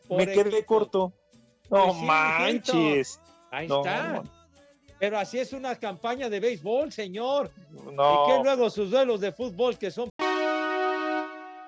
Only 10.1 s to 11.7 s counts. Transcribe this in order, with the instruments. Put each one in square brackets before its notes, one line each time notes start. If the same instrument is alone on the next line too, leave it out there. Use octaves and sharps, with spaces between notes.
[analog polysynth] D#4 F#4 D#5